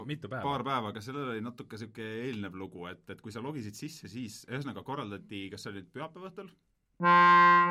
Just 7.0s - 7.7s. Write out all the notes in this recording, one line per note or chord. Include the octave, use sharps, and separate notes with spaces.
F3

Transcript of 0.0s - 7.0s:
mitu, päeva? paar päeva, aga sellel oli natuke niisugune eelnev lugu, et, et kui sa logisid sisse, siis ühesõnaga korraldati, kas see oli pühapäeva õhtul,